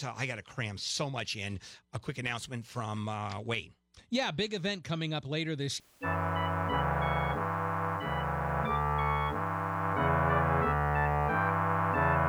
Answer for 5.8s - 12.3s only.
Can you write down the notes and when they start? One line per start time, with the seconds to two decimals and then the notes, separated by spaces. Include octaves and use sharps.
6.03 F#2 E3 A5
6.36 B5
6.68 D2 C#3 E3 B5
7.01 C#6
7.34 G2 E3
8.00 D2 C#3 E3 B5
8.65 D2 D3 D6
8.98 C#6
9.31 G2 E3
9.96 E2 C#3 E3 F#5
10.29 D5
10.62 D2 D3 E5
10.95 A5
11.28 G2 E3 G5
11.93 E2 C#3 E3 A5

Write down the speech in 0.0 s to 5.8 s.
uh, I got to cram so much in. A quick announcement from uh, Wayne. Yeah, big event coming up later this